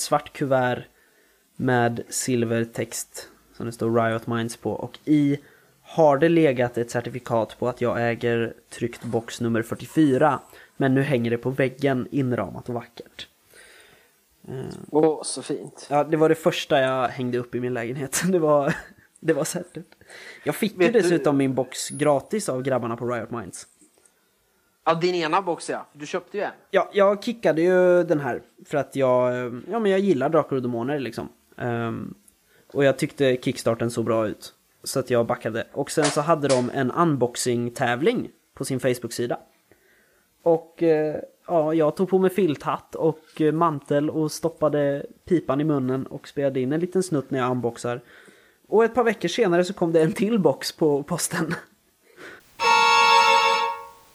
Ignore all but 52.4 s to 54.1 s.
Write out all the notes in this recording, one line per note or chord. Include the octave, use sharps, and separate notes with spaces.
A#4 C#5 A5 E6